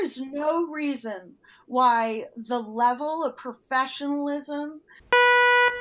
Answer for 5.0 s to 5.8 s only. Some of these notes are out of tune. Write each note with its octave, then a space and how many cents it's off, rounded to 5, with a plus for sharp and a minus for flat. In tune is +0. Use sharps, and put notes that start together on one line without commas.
B4 -15